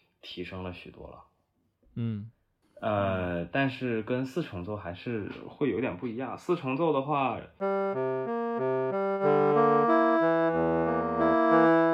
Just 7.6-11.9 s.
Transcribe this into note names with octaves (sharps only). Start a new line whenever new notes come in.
G3
C3
A#3
C3
G3
D3
A#3
E4
E3
E2
A#3
E4
E3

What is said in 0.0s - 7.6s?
提升了许多了。嗯，呃，但是跟四重奏还是会有点不一样。四重奏的话，